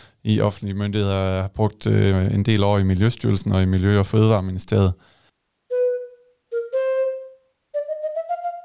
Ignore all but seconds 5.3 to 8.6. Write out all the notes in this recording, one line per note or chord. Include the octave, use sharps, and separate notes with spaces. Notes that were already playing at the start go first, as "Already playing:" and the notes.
B4
A#4
C5
D5
D#5
D#5
E5
F5
F5